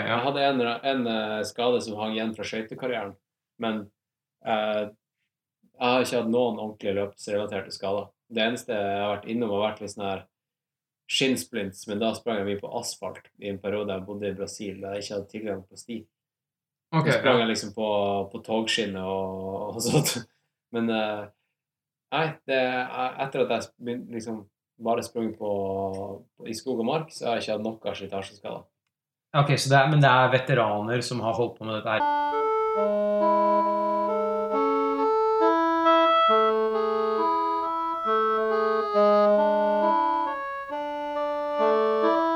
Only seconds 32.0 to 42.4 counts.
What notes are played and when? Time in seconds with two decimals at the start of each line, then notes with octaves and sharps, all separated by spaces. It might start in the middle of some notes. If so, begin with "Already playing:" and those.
Already playing: D4
32.32 A4
32.76 G#3
33.20 E4
33.64 G#3
34.08 A4
34.53 C#4
34.97 A4
35.41 E4
35.85 E5
36.29 A3
36.74 G#4
37.18 E4
37.62 E5
38.05 A3
38.50 G#4
38.94 G#3
39.38 D4
39.82 E4
40.26 C#5
40.70 D4
41.15 D5
41.59 A3
42.03 E4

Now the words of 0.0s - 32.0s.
Jeg hadde en, en eh, skade som hang igjen fra skøytekarrieren, men eh, jeg har ikke hatt noen ordentlige løpsrelaterte skader. Det eneste jeg har vært innom, har vært litt sånn her skinnsplints, men da sprang jeg mye på asfalt i en periode jeg bodde i Brasil, der jeg ikke hadde tilgang på sti. Okay, Da sprang ja. jeg liksom på, på togskinnet og, og sånt. Men eh, nei, det, er- etter at jeg liksom bare sprang på, på, i skog og mark, så har jeg ikke hatt noe slitasjeskader. Ok, så det er, Men det er veteraner som har holdt på med dette her